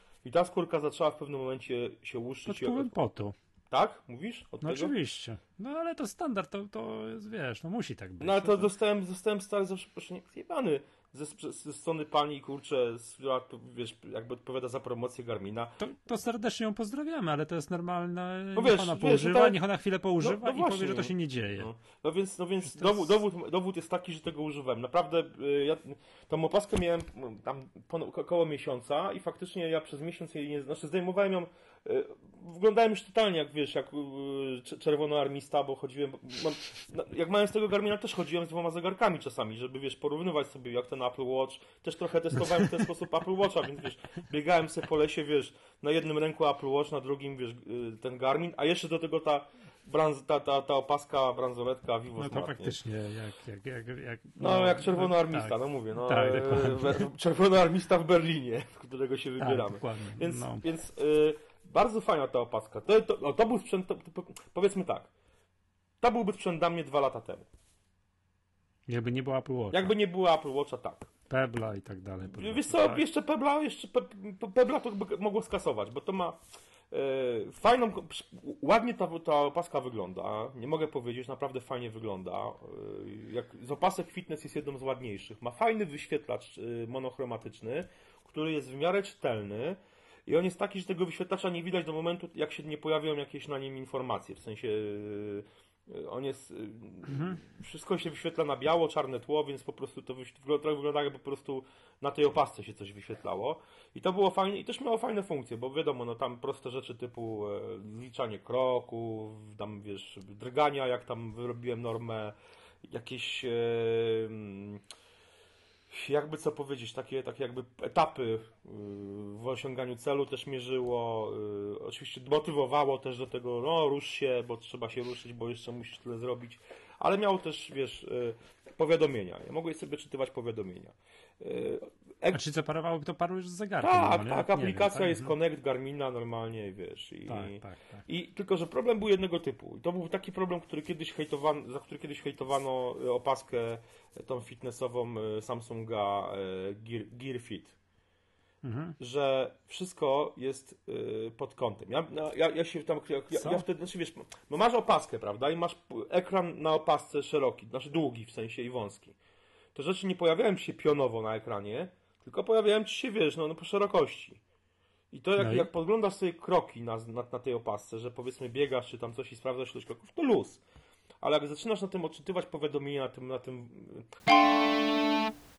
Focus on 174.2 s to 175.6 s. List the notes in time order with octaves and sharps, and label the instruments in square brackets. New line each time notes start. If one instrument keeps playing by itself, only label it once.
[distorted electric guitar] A3 [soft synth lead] D4 [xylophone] F5 G5 C6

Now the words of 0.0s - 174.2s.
I ta skórka zaczęła w pewnym momencie się łuszczyć. Pod wpływem potu. Tak? Mówisz? Od no tego? oczywiście. No ale to standard, to, to jest, wiesz, no musi tak być. No ale to dostałem, dostałem stary zawsze proszę nie zjebany ze, ze strony pani, kurczę, która, wiesz, jakby odpowiada za promocję Garmina. To, to serdecznie ją pozdrawiamy, ale to jest normalne. No wiesz, niech ona poużywa, tak... niech ona chwilę poużywa no, no i powie, że to się nie dzieje. No, no więc, no więc dowód, dowód, dowód jest taki, że tego używałem. Naprawdę, y, ja tą opaskę miałem tam około miesiąca i faktycznie ja przez miesiąc jej nie, znaczy zdejmowałem ją y, wyglądałem już totalnie jak wiesz, jak y, czerwonoarmista, bo chodziłem, mam, jak mając tego Garmina też chodziłem z dwoma zegarkami czasami, żeby wiesz, porównywać sobie jak ten Apple Watch. Też trochę testowałem w ten sposób Apple Watcha, więc wiesz, biegałem sobie po lesie, wiesz, na jednym ręku Apple Watch, na drugim, wiesz, y, ten Garmin, a jeszcze do tego ta branz, ta, ta, ta opaska, bransoletka Vivo No to Smart, faktycznie, jak, jak, jak, jak, no, no jak czerwonoarmista, tak, no mówię, no, tak, e, czerwonoarmista w Berlinie, którego się tak, wybieramy. Tak, więc, no. więc y, Bardzo fajna ta opaska. To, to, to był sprzęt, to, to, powiedzmy tak, to byłby sprzęt dla mnie dwa lata temu. Jakby nie było Apple Watcha. Jakby nie było Apple Watcha, tak. Pebla i tak dalej. Wiesz co, tak. jeszcze Pebla, jeszcze Pe Pebla to by mogło skasować, bo to ma e, fajną, ładnie ta, ta opaska wygląda, nie mogę powiedzieć, naprawdę fajnie wygląda. E, jak, z opasek fitness jest jedną z ładniejszych. Ma fajny wyświetlacz e, monochromatyczny, który jest w miarę czytelny, i on jest taki, że tego wyświetlacza nie widać do momentu, jak się nie pojawią jakieś na nim informacje. W sensie e, on jest. E, mhm. Wszystko się wyświetla na biało, czarne tło, więc po prostu to wygląda jakby po prostu na tej opasce się coś wyświetlało. I to było fajnie, i też miało fajne funkcje, bo wiadomo, no tam proste rzeczy typu e, zliczanie kroków, tam wiesz, drgania, jak tam wyrobiłem normę, jakieś. Yy, jakby co powiedzieć, takie, takie jakby etapy y, w osiąganiu celu też mierzyło, y, oczywiście motywowało też do tego, no rusz się, bo trzeba się ruszyć, bo jeszcze musisz tyle zrobić, ale miało też, wiesz, y, powiadomienia. Ja mogłeś sobie czytywać powiadomienia. Ek... A czy co parowało, to parujesz z zegarkiem? Tak, tak, aplikacja wiem, tak? jest mhm. Connect Garmina normalnie, wiesz. I, tak, tak, tak. I tylko, że problem był jednego typu. I to był taki problem, który kiedyś hejtowano, za który kiedyś hejtowano opaskę tą fitnessową Samsunga Gear, Gear Fit. Mhm. że wszystko jest y, pod kątem. Ja, no, ja, ja się tam, ja, ja, wtedy, znaczy wiesz, no masz opaskę, prawda, i masz ekran na opasce szeroki, znaczy długi w sensie i wąski. To rzeczy nie pojawiają się pionowo na ekranie, tylko pojawiają ci się, wiesz, no, no po szerokości. I to jak, no i... jak podglądasz sobie kroki na, na, na, tej opasce, że powiedzmy biegasz czy tam coś i sprawdzasz ilość kroków, to luz ale jak zaczynasz na tym odczytywać powiadomienia na tym, na tym